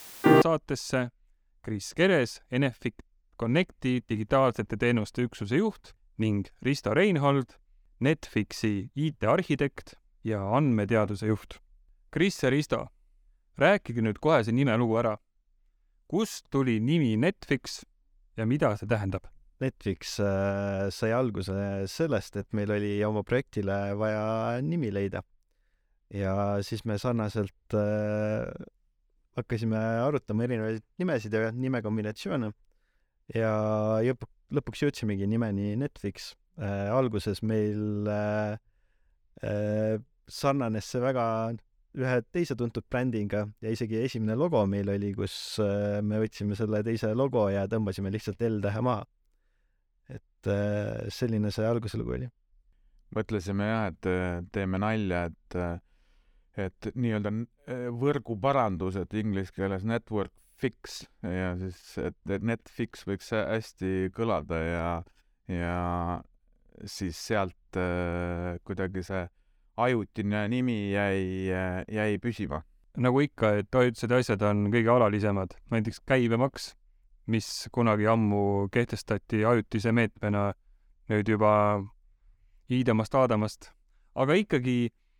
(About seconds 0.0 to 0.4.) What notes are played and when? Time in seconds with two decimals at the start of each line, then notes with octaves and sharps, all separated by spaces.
0.24 C3 D#3 G4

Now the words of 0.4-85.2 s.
saatesse, Kris Keres, Enefit Connecti digitaalsete teenuste üksuse juht ning Risto Reinhold, Netflixi IT-arhitekt ja andmeteaduse juht. Kris ja Risto, rääkige nüüd kohe see nimelugu ära. kust tuli nimi Netflix ja mida see tähendab? Netflix äh, sai alguse sellest, et meil oli oma projektile vaja nimi leida. ja siis me sarnaselt äh, hakkasime arutama erinevaid nimesid ja nimekombinatsioone ja lõpuks, lõpuks jõudsimegi nimeni Netflix äh,. alguses meil äh, äh, sarnanes see väga ühe teise tuntud brändiga ja isegi esimene logo meil oli, kus äh, me võtsime selle teise logo ja tõmbasime lihtsalt L-tähe maha. et äh, selline see alguse lugu oli. mõtlesime jah, et äh, teeme nalja, et äh, et nii-öelda äh, võrguparandused inglise keeles network fix ja siis, et Netflix võiks hästi kõlada ja, ja siis sealt äh, kuidagi see ajutine nimi jäi, jäi püsima. nagu ikka, et ajutised asjad on kõige alalisemad, näiteks käibemaks, mis kunagi ammu kehtestati ajutise meetmena, nüüd juba iidamast-aadamast. aga ikkagi,